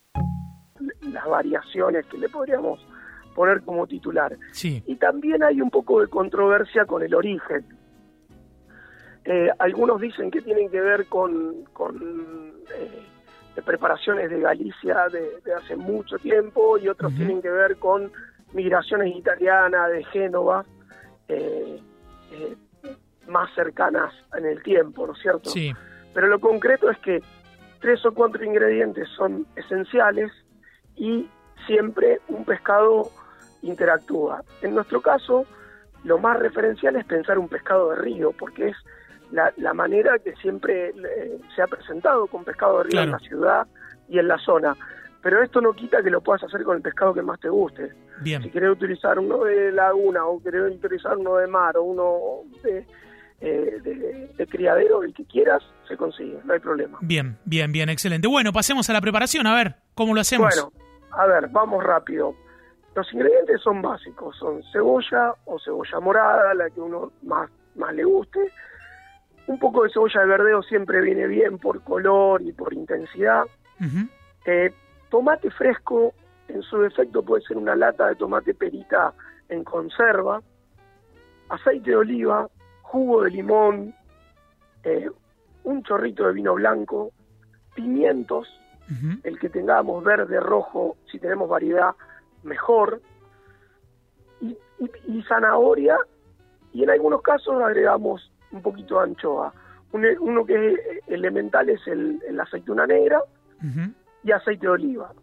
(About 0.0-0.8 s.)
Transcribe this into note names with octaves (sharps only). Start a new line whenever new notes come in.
E2 C#3 F3 G#5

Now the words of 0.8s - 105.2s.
las variaciones que le podríamos poner como titular. Sí. Y también hay un poco de controversia con el origen. Eh, algunos dicen que tienen que ver con, con eh, de preparaciones de Galicia de, de hace mucho tiempo y otros tienen que ver con migraciones italianas de Génova eh, eh, más cercanas en el tiempo, ¿no es cierto? Sí. Pero lo concreto es que tres o cuatro ingredientes son esenciales y siempre un pescado interactúa. En nuestro caso, lo más referencial es pensar un pescado de río, porque es la, la manera que siempre eh, se ha presentado con pescado de río en la ciudad y en la zona. Pero esto no quita que lo puedas hacer con el pescado que más te guste. Si Bien. querés utilizar uno de laguna o querés utilizar uno de mar o uno de, eh, de- de criadero, el que quieras, se consigue, no hay problema. Bien, bien, bien, excelente. Bueno, pasemos a la preparación, a ver, ¿cómo lo hacemos? Bueno, a ver, vamos rápido. Los ingredientes son básicos, son cebolla o cebolla morada, la que uno más, más le guste. Un poco de cebolla de verdeo siempre viene bien por color y por intensidad. Eh, tomate fresco, en su defecto puede ser una lata de tomate perita en conserva, aceite de oliva, jugo de limón, eh, un chorrito de vino blanco, pimientos, el que tengamos verde, rojo, si tenemos variedad, mejor, y, y- y zanahoria, y en algunos casos agregamos un poquito de anchoa. Un- uno que es elemental es el, el aceituna negra, y aceite de oliva.